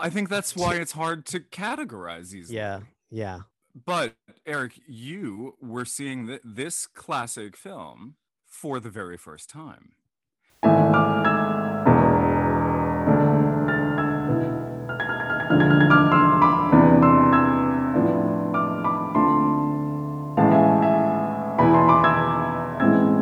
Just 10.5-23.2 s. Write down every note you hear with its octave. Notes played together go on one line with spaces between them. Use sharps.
G#1 G#2 E3 A3 E5 G#5
D6 F6
E6 G#6
E1 E2 B2
E1 D2 D3 A3 D4
F6 A6
E6 G#6
B1 B2 B3 E4
F6
G#6
F6
G#6
F6
G#6
E1 D2 D3 F3 F6
G#6
F6
G#6
D6 F6
C6 E6
B5 D6
E2 C3 E3 B3 D4
C6 E6
E6 G#6
A2 F3 B3 D4 F4
D6 F6
B5 D6
D2 D3 A3 C4 F4 A5 C6
A1 A2 E3 G#3 F5 A5
E5 G#5
E5 G#5
E2 B2 B3 E4 G#5 B5
A5 C6
B5 D6
E6 G#6
A1 A2 G#3 C4 E4 E6 G#6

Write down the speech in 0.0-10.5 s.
Well, I think that's why it's hard to categorize these. Yeah, yeah. But Eric, you were seeing th- this classic film for the very first time.